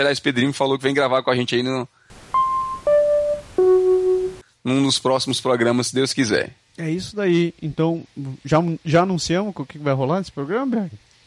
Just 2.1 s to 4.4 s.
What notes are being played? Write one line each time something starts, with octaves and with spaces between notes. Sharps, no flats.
C6
D5
F#4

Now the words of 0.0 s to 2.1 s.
Aliás, o Pedrinho falou que vem gravar com a gente aí no,